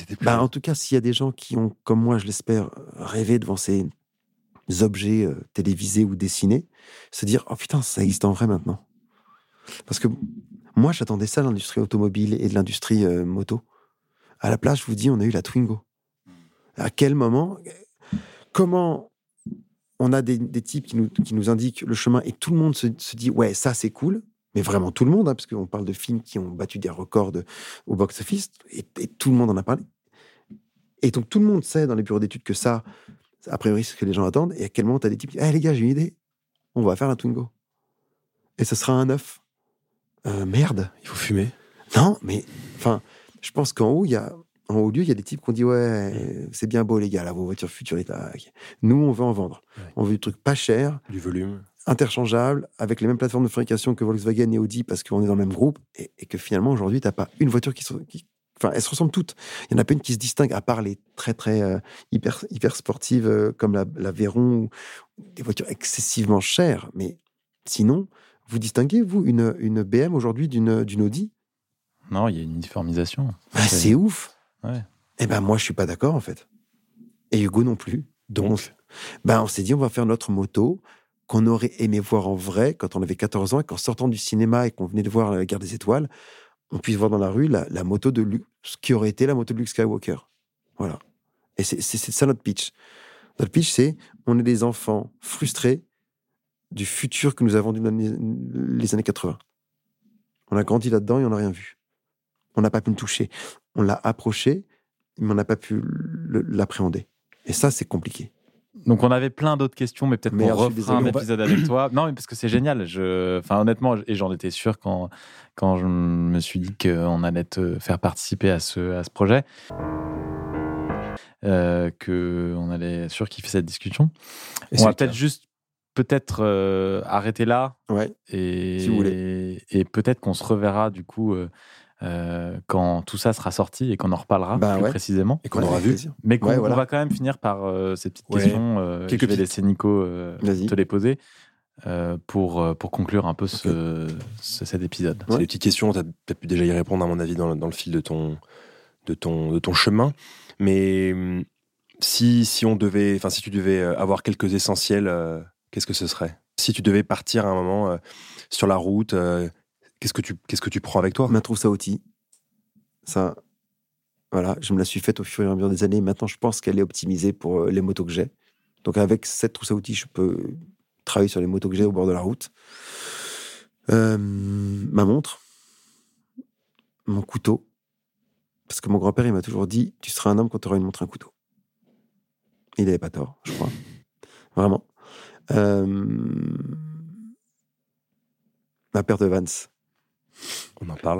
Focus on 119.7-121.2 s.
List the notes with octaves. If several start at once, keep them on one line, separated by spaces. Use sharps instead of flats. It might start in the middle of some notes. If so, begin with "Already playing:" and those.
Already playing: F1
D#2 D#3
F1
D#2 D#3
G#1